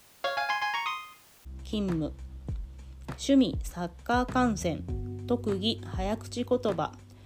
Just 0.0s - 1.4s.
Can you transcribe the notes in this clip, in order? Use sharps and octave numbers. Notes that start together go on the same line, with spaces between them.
C#5 F5
F5 G#5
G#5 C6
G#5 C6
A#5 C#6
C6 D#6